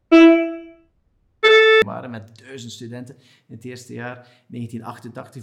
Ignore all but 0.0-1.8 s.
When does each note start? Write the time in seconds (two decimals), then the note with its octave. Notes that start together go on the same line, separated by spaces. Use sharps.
0.12 E4
1.44 A4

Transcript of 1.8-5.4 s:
waren met duizend studenten in het eerste jaar, 1988.